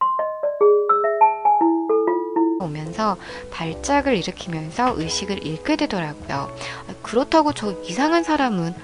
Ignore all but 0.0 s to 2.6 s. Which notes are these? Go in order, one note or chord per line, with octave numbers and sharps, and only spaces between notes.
C6
D#5
D5
G#4
E6
E5
A5
G#5
E4
A4
F4
E4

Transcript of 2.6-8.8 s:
오면서 발작을 일으키면서 의식을 잃게 되더라고요. 그렇다고 저 이상한 사람은